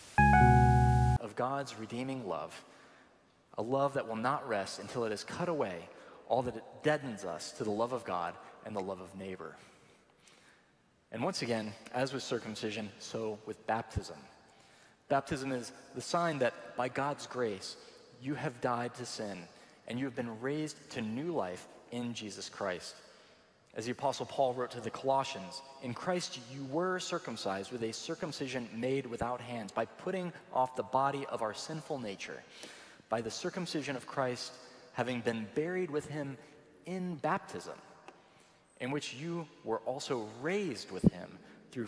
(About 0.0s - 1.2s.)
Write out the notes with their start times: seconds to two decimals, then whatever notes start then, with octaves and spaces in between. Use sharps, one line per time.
0.18 C#2 G#5
0.33 F#5
0.41 B2